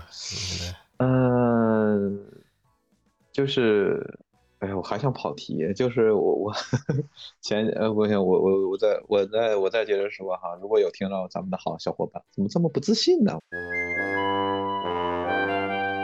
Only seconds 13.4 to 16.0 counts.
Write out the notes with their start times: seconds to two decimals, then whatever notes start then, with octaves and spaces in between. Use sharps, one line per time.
13.52 F2 G#6
13.73 C7
13.96 G2 G#6
14.16 B5
14.82 F2
15.25 G2 G5
15.47 F5
15.68 G2 G5